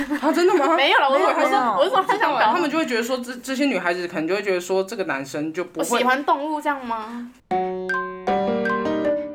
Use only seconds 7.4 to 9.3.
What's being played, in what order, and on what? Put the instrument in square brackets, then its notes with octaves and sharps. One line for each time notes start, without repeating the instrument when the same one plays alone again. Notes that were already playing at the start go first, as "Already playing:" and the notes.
[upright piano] F#3 [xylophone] F#5
[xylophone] C6 G6
[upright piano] G3 [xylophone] F#5
[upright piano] A#3
[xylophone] C6 G6
[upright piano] D#4
[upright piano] D4 [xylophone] D5